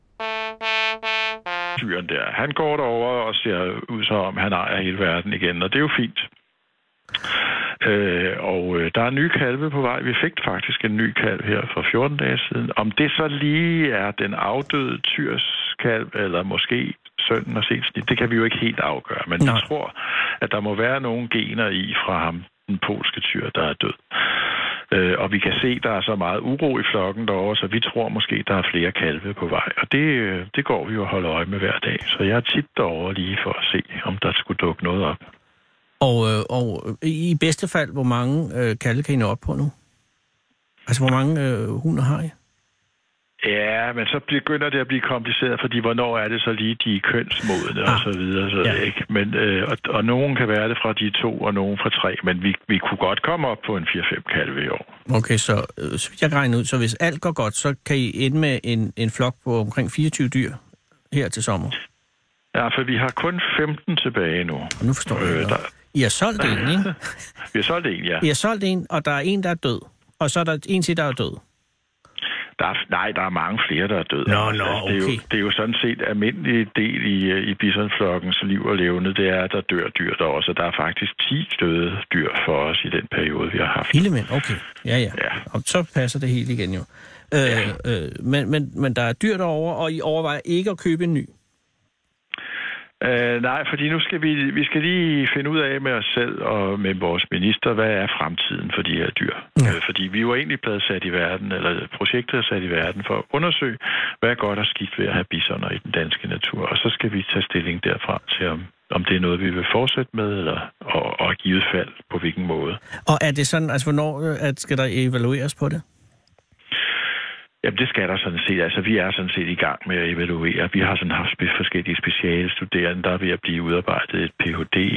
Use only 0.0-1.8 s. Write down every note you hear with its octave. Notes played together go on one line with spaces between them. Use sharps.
A3
A3
A3
F3